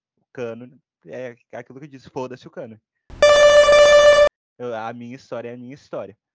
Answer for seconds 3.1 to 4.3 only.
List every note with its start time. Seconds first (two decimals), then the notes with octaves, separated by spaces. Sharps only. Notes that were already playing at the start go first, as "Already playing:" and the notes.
3.22 D5
3.72 D5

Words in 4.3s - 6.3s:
Eu- A minha história é a minha história.